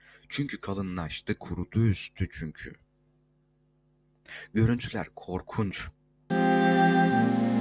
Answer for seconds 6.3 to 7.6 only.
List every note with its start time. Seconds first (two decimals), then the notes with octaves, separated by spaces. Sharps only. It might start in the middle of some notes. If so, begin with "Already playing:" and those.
Already playing: F3 G#3 C4 G4
7.15 A#2 G#3 C4